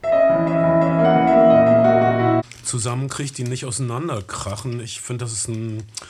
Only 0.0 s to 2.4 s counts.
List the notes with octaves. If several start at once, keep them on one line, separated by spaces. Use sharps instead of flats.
E5
C#4 D#5
E3
C#4 E5
E3
C#4 E5
A#3
F#5
E3
E5
A#3
A#2 D#5
A#3 E5
A#3 F#4
A#2 F#4
A#2 E4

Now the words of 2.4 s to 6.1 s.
zusammenkriegt, die nicht auseinanderkrachen. Ich finde, das ist ein,